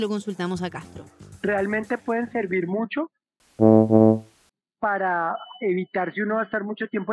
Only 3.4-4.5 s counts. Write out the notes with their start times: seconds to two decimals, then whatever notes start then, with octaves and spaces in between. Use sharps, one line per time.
3.61 A2
3.90 A2